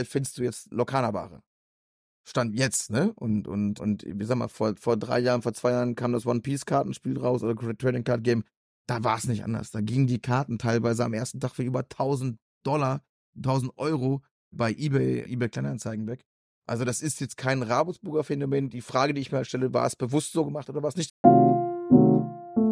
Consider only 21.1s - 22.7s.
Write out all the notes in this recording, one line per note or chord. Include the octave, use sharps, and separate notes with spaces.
C3 D#3 F#3 A3 F4 F5
C3 D#3 F#3 A3
A3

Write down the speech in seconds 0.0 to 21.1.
findest du jetzt Lokana-Ware. Stand jetzt, ne? Und, und, und, wie sag mal, vor, vor drei Jahren, vor zwei Jahren kam das One-Piece-Kartenspiel raus oder Trading Card Game. Da war es nicht anders. Da gingen die Karten teilweise am ersten Tag für über 1000 Dollar, 1000 Euro bei eBay, eBay Kleinanzeigen weg. Also das ist jetzt kein Ravensburger Phänomen. Die Frage, die ich mir stelle, war es bewusst so gemacht oder war es nicht